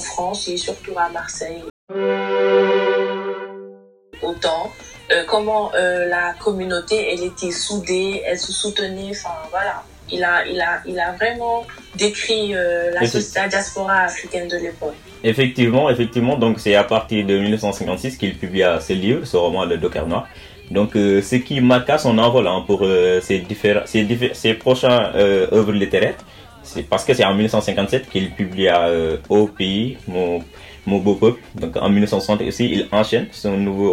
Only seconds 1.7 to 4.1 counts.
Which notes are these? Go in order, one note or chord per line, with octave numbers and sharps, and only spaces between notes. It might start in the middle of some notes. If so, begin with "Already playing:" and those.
G3 B4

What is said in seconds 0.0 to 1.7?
France et surtout à Marseille